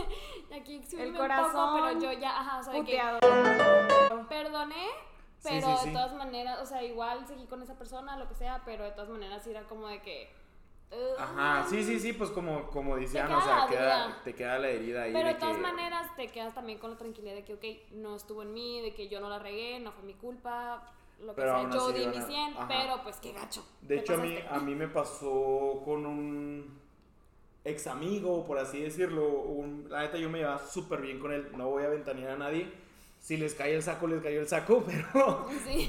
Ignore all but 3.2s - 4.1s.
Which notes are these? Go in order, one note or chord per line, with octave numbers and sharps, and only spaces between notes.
B3
A4
D5
C#5